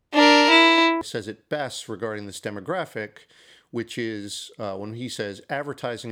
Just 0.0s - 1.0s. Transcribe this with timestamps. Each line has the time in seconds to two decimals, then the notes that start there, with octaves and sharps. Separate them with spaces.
0.14 D4 A#4
0.51 E4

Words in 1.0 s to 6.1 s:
says it best regarding this demographic, which is uh, when he says advertising